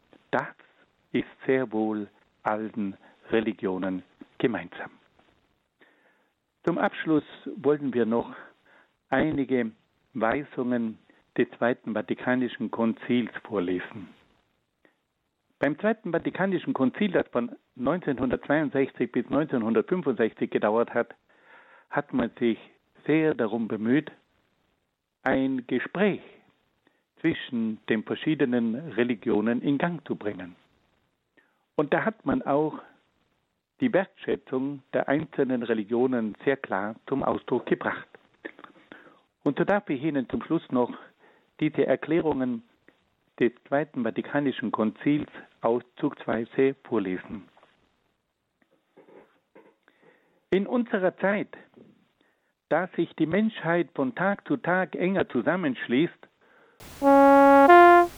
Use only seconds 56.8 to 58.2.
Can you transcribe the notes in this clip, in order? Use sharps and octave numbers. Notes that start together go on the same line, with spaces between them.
C#4
F4